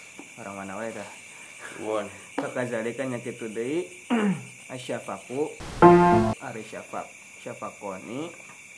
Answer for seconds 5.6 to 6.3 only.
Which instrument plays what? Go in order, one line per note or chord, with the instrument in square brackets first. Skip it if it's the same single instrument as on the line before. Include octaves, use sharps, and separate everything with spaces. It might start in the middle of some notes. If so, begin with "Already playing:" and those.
[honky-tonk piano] F3 F4
A2